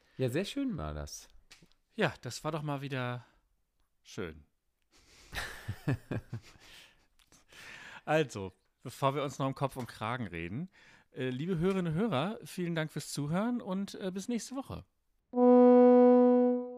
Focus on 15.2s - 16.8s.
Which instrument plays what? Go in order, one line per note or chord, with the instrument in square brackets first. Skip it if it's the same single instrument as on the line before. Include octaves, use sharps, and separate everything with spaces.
[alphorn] B3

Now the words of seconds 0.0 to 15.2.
Ja, sehr schön war das. Ja, das war doch mal wieder schön. also, bevor wir uns noch im Kopf und Kragen reden, äh, liebe Hörerinnen und Hörer, vielen Dank fürs Zuhören und äh, bis nächste Woche.